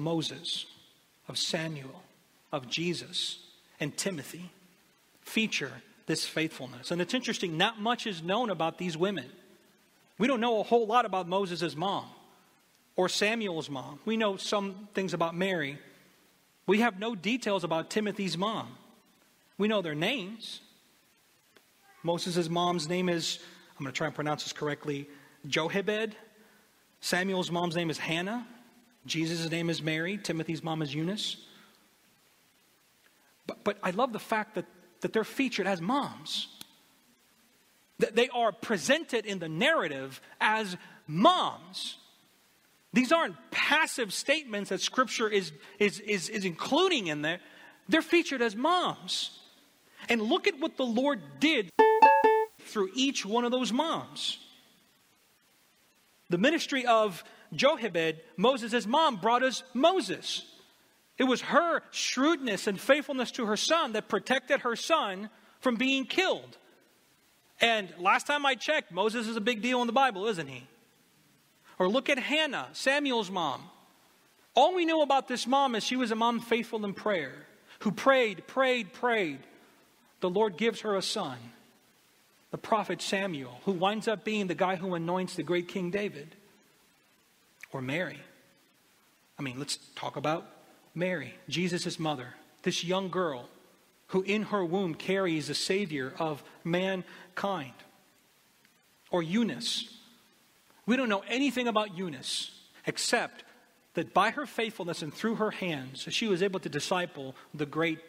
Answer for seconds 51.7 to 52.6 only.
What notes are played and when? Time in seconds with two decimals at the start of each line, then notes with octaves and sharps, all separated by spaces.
51.79 A4
52.02 C#5 A5
52.24 A4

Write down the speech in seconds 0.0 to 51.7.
Moses, of Samuel, of Jesus, and Timothy feature this faithfulness. And it's interesting, not much is known about these women. We don't know a whole lot about Moses' mom or Samuel's mom. We know some things about Mary. We have no details about Timothy's mom. We know their names. Moses' mom's name is, I'm going to try and pronounce this correctly, Jochebed. Samuel's mom's name is Hannah. Jesus' name is Mary. Timothy's mom is Eunice. But, but I love the fact that, that they're featured as moms. That they are presented in the narrative as moms. These aren't passive statements that Scripture is, is, is, is including in there. They're featured as moms. And look at what the Lord did